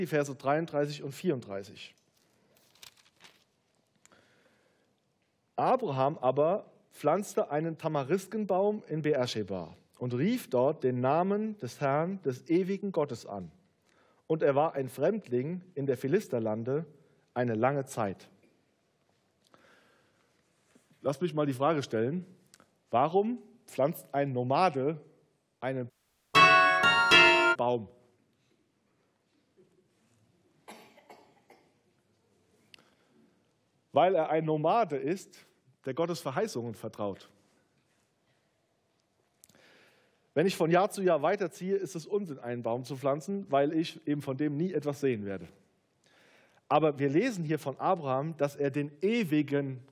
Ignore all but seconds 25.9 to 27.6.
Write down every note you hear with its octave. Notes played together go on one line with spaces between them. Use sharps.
F#4 C#5 E5 C#6
A#5 F6
F4 A#4 E5